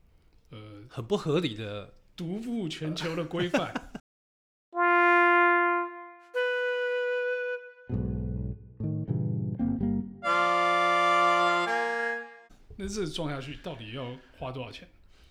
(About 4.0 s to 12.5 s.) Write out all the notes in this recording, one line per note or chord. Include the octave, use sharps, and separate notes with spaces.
F4
B4
B1 G#2 B2
A2 D#3
G2 A#2 C#3 E3
G1 G2 A#3 C4
G1 G3 A#3
F3 D5 F5
A#3 G#5